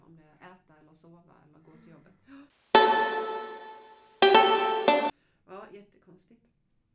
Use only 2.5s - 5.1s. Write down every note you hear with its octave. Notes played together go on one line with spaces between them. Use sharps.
A4
G4
A4
D4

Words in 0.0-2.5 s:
Om det är äta eller sova eller gå till jobbet.